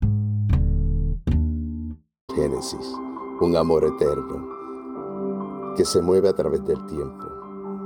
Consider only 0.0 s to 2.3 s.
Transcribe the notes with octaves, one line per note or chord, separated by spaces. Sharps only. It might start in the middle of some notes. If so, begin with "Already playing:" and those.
G#2
D#1 D3
D#2 D4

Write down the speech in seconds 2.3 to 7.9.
Génesis, un amor eterno que se mueve a través del tiempo.